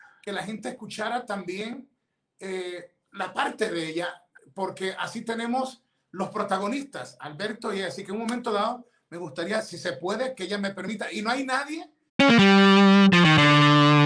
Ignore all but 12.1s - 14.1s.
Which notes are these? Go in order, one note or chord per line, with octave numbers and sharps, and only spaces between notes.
C#4
A#3
G3
F3
D#3
D3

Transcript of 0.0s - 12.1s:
que la gente escuchara también la parte de ella, porque así tenemos los protagonistas, Alberto y así que en un momento dado me gustaría, si se puede, que ella me permita, y no hay nadie,